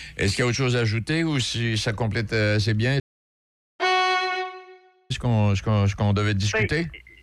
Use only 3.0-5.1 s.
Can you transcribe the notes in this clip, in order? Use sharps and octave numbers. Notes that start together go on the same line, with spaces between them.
F#4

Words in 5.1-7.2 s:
ce qu'on devait discuter? Ben,